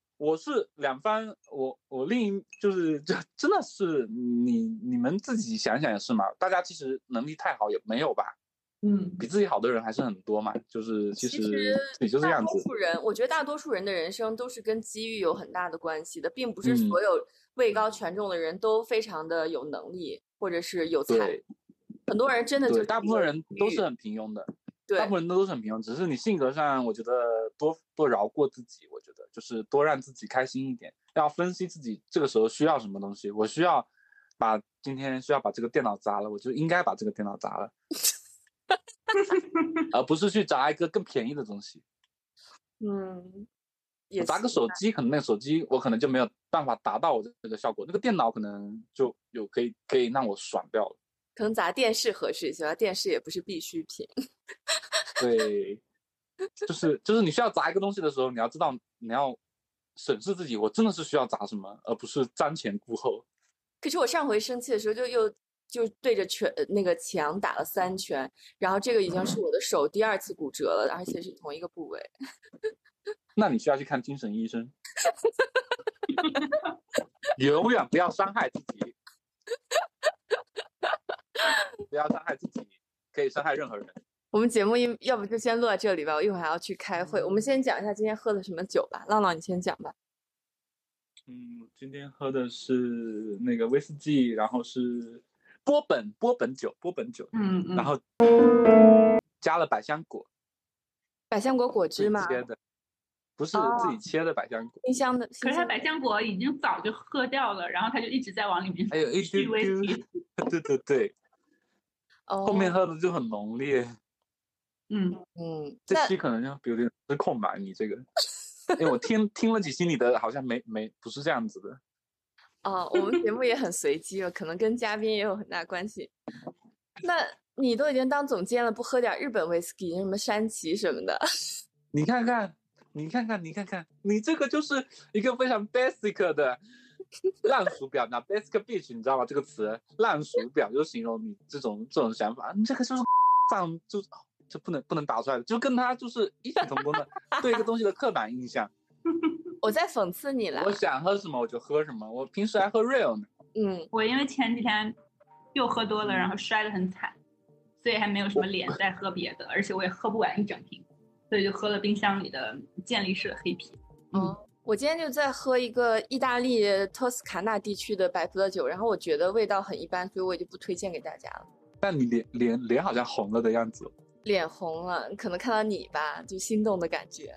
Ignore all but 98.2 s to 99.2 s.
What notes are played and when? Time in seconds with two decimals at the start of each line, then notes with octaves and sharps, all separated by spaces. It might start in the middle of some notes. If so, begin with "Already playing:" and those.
Already playing: A#3
98.38 B3
98.65 A3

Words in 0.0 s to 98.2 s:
我是两方，我我另一就是这真的是你你们自己想想也是嘛，大家其实能力太好也没有吧，嗯，比自己好的人还是很多嘛，就是其实其实自己就这样子大多。数人，我觉得大多数人的人生都是跟机遇有很大的关系的，并不是嗯所有位高权重的人都非常的有能力或者是有才。很多人真的就，是大部分人都是很平庸的，对大部分人都是很平庸，只是你性格上，我觉得多多饶过自己，我觉得就是多让自己开心一点，要分析自己这个时候需要什么东西。我需要把今天需要把这个电脑砸了，我就应该把这个电脑砸了，而不是去砸一个更便宜的东西。嗯，也砸个手机，可能那个手机我可能就没有办法达到我这个效果，那个电脑可能就有可以可以让我爽掉了。可能砸电视合适一些吧，电视也不是必需品。对，就是就是你需要砸一个东西的时候，你要知道你要审视自己，我真的是需要砸什么，而不是瞻前顾后。可是我上回生气的时候就又就对着拳呃那个墙打了三拳，然后这个已经是我的手第二次骨折了，而且是同一个部位。那你需要去看精神医生。永远不要伤害自己，不要伤害自己，可以伤害任何人。我们节目一要不就先录到这里吧，我一会儿还要去开会。我们先讲一下今天喝的什么酒吧，浪浪你先讲吧。嗯，今天喝的是那个威士忌，然后是波本波本酒，波本酒，嗯嗯，然后